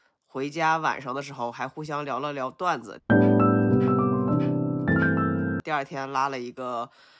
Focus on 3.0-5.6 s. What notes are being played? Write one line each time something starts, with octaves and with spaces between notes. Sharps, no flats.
A2 G3 B3 D4 G6
E6
C3 G3 B3
E6
D6
C6
C3 E3 B3 D4 E6
G2 E3 A3 C4 A6
F6
G6
E6